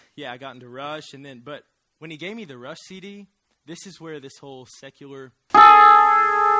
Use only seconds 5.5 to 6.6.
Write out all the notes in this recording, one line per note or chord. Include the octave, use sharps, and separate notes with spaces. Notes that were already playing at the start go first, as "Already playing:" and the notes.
G#4 A4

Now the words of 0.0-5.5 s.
yeah, I got into Rush, and then, but when he gave me the Rush CD, this is where this whole secular,